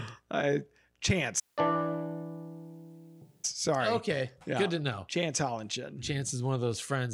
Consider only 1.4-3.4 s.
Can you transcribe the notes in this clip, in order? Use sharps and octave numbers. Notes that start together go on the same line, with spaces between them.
E3 D4 D5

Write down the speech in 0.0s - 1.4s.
I Chance.